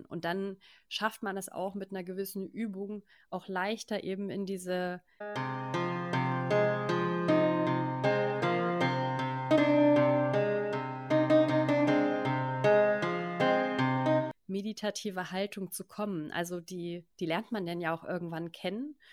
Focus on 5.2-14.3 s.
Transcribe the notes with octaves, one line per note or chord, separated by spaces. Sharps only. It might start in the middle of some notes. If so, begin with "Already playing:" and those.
Already playing: G#3
C3
F3
C3
G#3
F3
C3 D#4
C3
G#3 C4
F3 A#3
C3 C4
C3
D#4
C3 D4
C3
G#3
C3
C3 D#4
D#4
C3 D#4
D4
G#3 C4
C3
G#3
F3
G#3 C4
C3
D#4